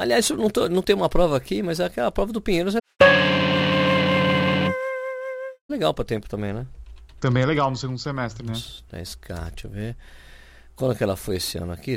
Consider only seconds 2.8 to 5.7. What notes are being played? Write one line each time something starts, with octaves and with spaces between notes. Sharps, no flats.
F#2 D3 C5 C#5